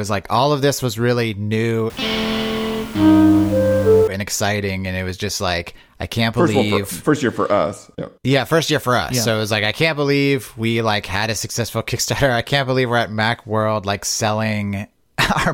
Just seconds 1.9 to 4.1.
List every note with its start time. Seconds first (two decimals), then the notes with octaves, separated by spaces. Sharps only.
1.99 A3 C4
2.95 G2 D#4
3.51 C5
3.85 A4